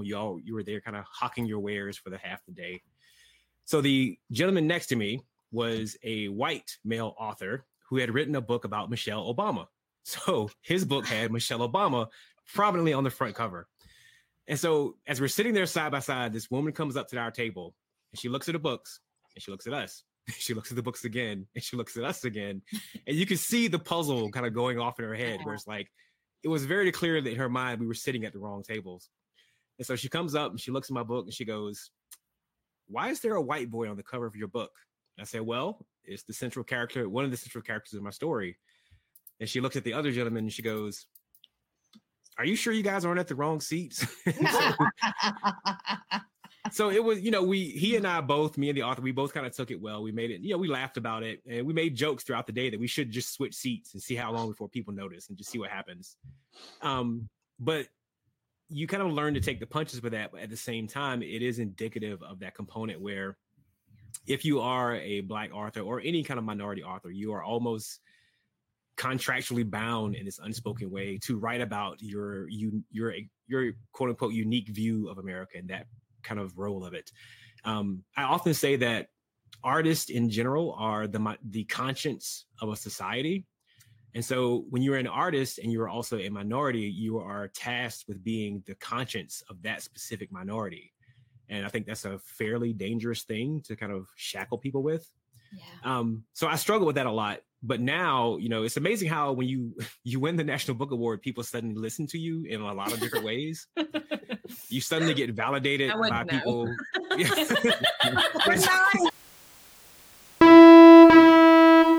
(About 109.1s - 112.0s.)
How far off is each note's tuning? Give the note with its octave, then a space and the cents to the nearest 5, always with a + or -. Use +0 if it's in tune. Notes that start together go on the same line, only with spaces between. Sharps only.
E4 +10
E4 -15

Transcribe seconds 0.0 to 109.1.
You all you were there, kind of hawking your wares for the half the day. So the gentleman next to me was a white male author who had written a book about Michelle Obama. So his book had Michelle Obama prominently on the front cover. And so as we're sitting there side by side, this woman comes up to our table and she looks at the books and she looks at us. She looks at the books again and she looks at us again. And you can see the puzzle kind of going off in her head where it's like, it was very clear that in her mind we were sitting at the wrong tables. And so she comes up and she looks at my book and she goes, Why is there a white boy on the cover of your book? I said, Well, it's the central character, one of the central characters of my story. And she looks at the other gentleman and she goes, Are you sure you guys aren't at the wrong seats? so it was, you know, we he and I both, me and the author, we both kind of took it well. We made it, you know, we laughed about it and we made jokes throughout the day that we should just switch seats and see how long before people notice and just see what happens. Um, but you kind of learn to take the punches with that, but at the same time, it is indicative of that component where if you are a black author or any kind of minority author, you are almost contractually bound in this unspoken way to write about your you your your quote unquote unique view of America and that kind of role of it. Um, I often say that artists in general are the the conscience of a society. And so when you're an artist and you're also a minority, you are tasked with being the conscience of that specific minority. And I think that's a fairly dangerous thing to kind of shackle people with. Yeah. Um, so I struggle with that a lot. But now, you know, it's amazing how when you you win the National Book Award, people suddenly listen to you in a lot of different ways. you suddenly get validated by know. people. We're not